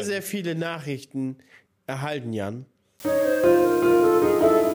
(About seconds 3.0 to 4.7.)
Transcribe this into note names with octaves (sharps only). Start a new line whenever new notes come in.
D#4 C#5
C5
F4 C5
A#4
F4 A#4
A4
D#4 G#4
E4 A4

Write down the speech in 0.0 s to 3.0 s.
sehr viele Nachrichten erhalten, Jan,